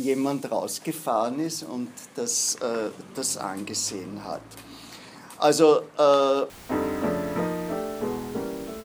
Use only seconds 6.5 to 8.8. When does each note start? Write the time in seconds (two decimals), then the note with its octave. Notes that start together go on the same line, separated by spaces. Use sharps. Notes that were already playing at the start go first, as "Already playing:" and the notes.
6.69 F2 D3 G3 C4 D#4
7.02 F2 C#3 F3 A3 D4
7.36 F3 A#3 D#4
7.68 A3 D4 G4
8.01 E2 B2 G#3
8.34 E3 G3 A#3 C#4
8.67 A3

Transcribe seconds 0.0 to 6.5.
jemand rausgefahren ist und das, äh, das angesehen hat. Also